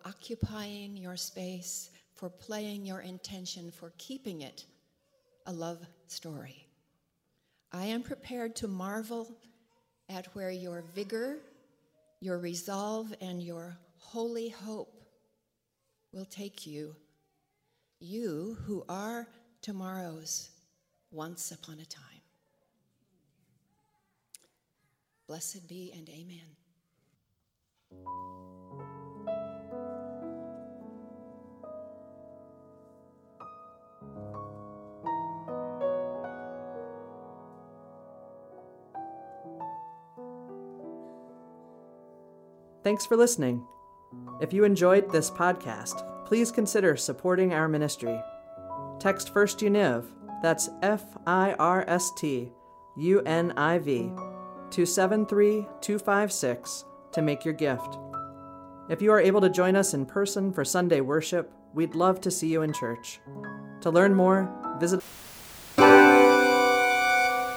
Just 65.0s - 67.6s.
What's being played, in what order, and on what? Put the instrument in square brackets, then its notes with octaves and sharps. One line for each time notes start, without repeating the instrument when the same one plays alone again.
[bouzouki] C4 B4 [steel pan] D4 G4 A5 [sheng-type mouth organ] F#5 D6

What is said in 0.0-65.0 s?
occupying your space, for playing your intention, for keeping it a love story. I am prepared to marvel at where your vigor, your resolve, and your holy hope will take you. You who are tomorrow's once upon a time. Blessed be and amen. Thanks for listening. If you enjoyed this podcast, please consider supporting our ministry. Text First Univ, that's F I R S T U N I V, to 73256 to make your gift. If you are able to join us in person for Sunday worship, we'd love to see you in church. To learn more, visit